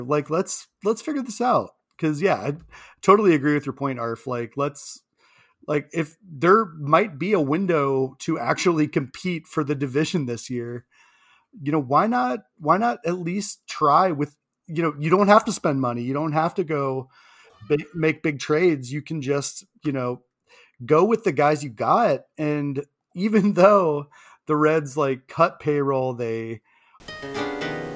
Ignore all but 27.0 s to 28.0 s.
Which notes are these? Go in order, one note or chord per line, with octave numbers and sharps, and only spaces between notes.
D#5
C#3
B3 C#4 D4 F4 G4 G#4
B2 D#3 F3 B3 B4 D#5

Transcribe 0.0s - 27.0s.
Like, let's let's figure this out. Because yeah, I totally agree with your point, Arf. Like, let's like if there might be a window to actually compete for the division this year, you know, why not? Why not at least try with? You know, you don't have to spend money. You don't have to go big, make big trades. You can just you know go with the guys you got. And even though the Reds like cut payroll. They